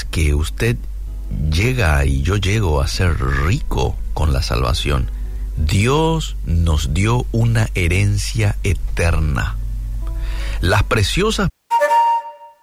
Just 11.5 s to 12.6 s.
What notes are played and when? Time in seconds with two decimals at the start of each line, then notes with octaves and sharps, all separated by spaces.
11.71 A#5
11.80 D5
11.89 A#5